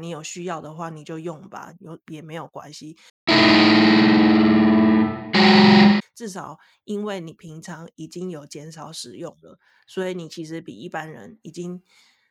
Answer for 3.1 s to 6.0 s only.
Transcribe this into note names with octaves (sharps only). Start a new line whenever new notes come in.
A3 D#4 E4
F#3 G#3 F#4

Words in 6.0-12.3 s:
至少因为你平常已经有减少使用了，所以你其实比一般人已经